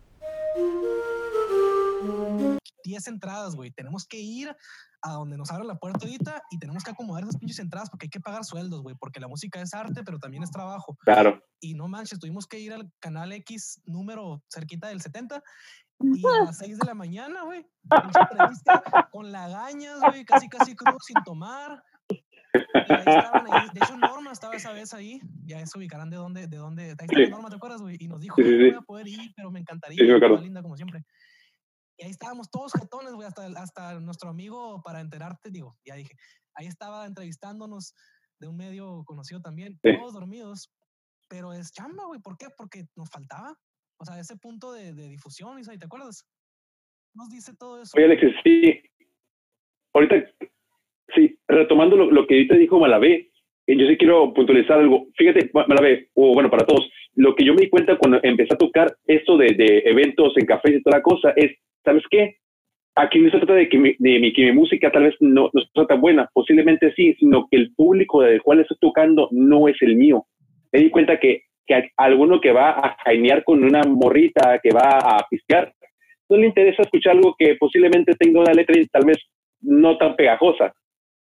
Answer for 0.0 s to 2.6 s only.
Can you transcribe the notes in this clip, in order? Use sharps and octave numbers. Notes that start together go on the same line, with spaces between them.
D#5
F4
A#4
A4
G4
G#3
C#4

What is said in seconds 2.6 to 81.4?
10 entradas, güey. Tenemos que ir a donde nos abran la puerta ahorita y tenemos que acomodar esas pinches entradas porque hay que pagar sueldos, güey, porque la música es arte, pero también es trabajo. Claro. Y no manches, tuvimos que ir al canal X número cerquita del 70 y a las 6 de la mañana, güey. Con lagañas, güey, casi, casi crudo sin tomar. Y ahí estaban ahí. De hecho, Norma estaba esa vez ahí. Ya se ubicarán de dónde, de dónde. Ahí estaba Norma, ¿te acuerdas, güey? Y nos dijo, no voy a poder ir, pero me encantaría. Sí, me linda como siempre. Y ahí estábamos todos jetones, güey, hasta, hasta nuestro amigo, para enterarte, digo, ya dije, ahí estaba entrevistándonos de un medio conocido también, todos dormidos, pero es chamba, güey, ¿por qué? Porque nos faltaba. O sea, ese punto de, de difusión, Isai, ¿te acuerdas? Nos dice todo eso. Oye, Alexis, sí. Ahorita, sí, retomando lo, lo que ahorita dijo Malavé, eh, yo sí quiero puntualizar algo. Fíjate, Malavé, o bueno, para todos, lo que yo me di cuenta cuando empecé a tocar esto de, de eventos en cafés y toda la cosa es, ¿sabes qué? Aquí no se trata de que mi, de mi, que mi música tal vez no, no sea tan buena, posiblemente sí, sino que el público del cual estoy tocando no es el mío. Me di cuenta que que alguno que va a jainear con una morrita, que va a piscar, no le interesa escuchar algo que posiblemente tenga una letra y tal vez no tan pegajosa.